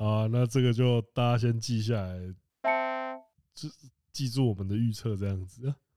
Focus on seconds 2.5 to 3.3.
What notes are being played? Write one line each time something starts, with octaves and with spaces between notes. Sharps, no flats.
C4 E5 A5 C#7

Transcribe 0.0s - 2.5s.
啊，那这个就大家先记下来，